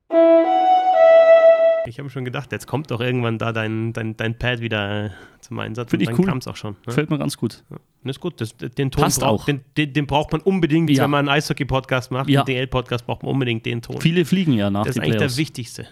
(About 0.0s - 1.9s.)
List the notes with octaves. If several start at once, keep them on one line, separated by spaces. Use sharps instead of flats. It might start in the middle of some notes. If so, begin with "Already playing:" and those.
E4
F#5
E5